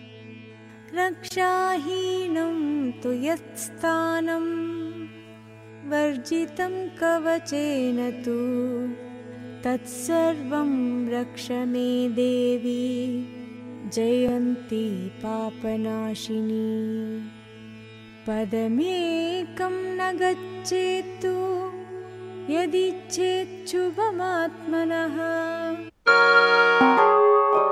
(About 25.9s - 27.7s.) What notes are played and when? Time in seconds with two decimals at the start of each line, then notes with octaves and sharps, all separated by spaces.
26.07 F#3 D#4 A#4 C#5 F6
26.81 C4 F#5 A#5 C6
26.97 G#4 C#5 G5 A5
27.53 G3 D#5 G5